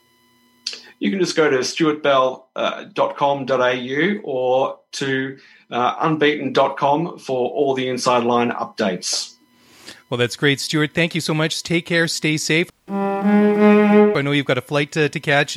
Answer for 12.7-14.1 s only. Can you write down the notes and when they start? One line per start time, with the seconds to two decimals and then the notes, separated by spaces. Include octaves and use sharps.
12.90 G3
13.25 G#3
13.59 G#3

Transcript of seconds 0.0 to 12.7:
You can just go to stuartbell.com.au or to uh, unbeaten.com for all the inside line updates. Well, that's great, Stuart. Thank you so much. Take care. Stay safe.